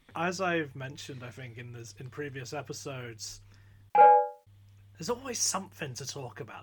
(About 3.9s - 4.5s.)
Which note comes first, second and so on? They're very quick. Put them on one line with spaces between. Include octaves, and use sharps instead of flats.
G#5 B4 D5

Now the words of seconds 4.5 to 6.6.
there's always something to talk about.